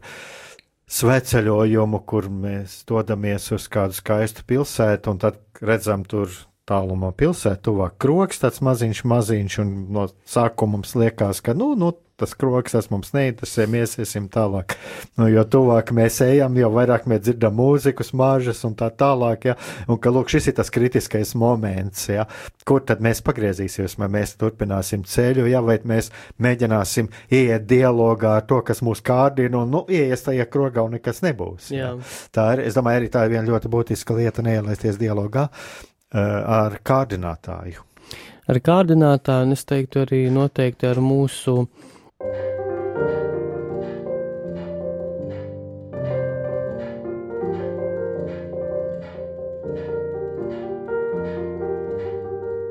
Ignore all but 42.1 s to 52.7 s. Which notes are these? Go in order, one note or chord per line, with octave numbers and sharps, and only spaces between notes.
G2 G3 C5
C5
G4
F4
G4
F2 D3 G3 A#4
G4
F4
F4
A#2 F3 G4
C5
F2 F3 D5
D5
C5
C5
G2 D3 G3
F2 C3 G3 D5
C5
D5
D5
C5
A#2 G3
F4
A#4
G2 F3 G4
C5
C5
A#4
F2 D3 F3 C5
C5
D5
C5
F2 F3
C5
C5
F2 D3 G3 A#4
A#4
G4
A#2 G3 F4
G4
A#4
F2 F3 A#4
F4
A#4
G4
G2 G3 A#4
G4
G4
A#4